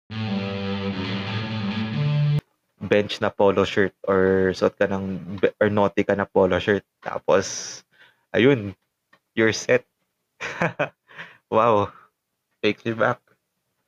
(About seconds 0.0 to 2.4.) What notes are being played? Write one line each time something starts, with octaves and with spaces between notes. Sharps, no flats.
A2
G2
F#2
A2
G2
A2
A2
G2
A2
D3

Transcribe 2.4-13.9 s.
bench na polo shirt, or suot ka ng, or naughty ka na polo shirt, tapos, ayun, you're set. wow takes me back.